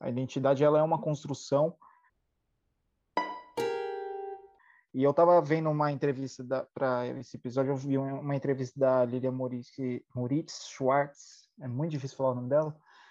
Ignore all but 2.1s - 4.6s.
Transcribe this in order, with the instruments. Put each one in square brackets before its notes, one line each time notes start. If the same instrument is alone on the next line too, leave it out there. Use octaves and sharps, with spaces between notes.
[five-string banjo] B5
[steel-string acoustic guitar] G4 G#4 [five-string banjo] A#4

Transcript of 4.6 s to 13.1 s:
E eu estava vendo uma entrevista para esse episódio, eu vi uma entrevista da Lilia Moritz, Moritz Schwartz, é muito difícil falar o nome dela,